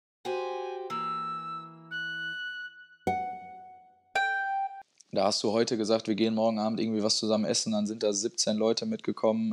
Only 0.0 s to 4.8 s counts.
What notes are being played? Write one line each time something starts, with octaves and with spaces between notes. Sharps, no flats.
F#4 G4 C5 G#5
E3 A#3 E6
F#6
F#5
G5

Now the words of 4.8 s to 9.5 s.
da hast du heute gesagt, wir gehen morgen Abend irgendwie was zusammen essen, dann sind da 17 Leute mitgekommen.